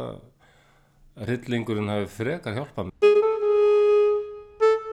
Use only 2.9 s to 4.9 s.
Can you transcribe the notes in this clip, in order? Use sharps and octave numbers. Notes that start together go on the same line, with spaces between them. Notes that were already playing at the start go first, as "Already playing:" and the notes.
G#4
G#4
A4
G#4
A4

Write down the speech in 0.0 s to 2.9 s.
að hryllingurinn hafi frekar hjálpað